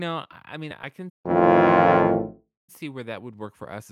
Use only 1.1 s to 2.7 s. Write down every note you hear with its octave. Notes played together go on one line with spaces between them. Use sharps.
A1 F2 A2 D#3 F4